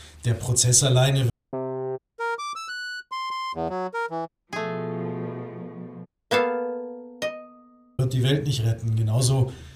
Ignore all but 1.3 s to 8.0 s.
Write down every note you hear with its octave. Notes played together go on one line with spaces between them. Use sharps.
C3
A#4
D6
E6
F#6
C6
C6
E2
F#3
A#4
E3
B2 F3 A3 G#4
A#3 B3 A4 F5
D#5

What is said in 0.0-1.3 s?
der Prozess alleine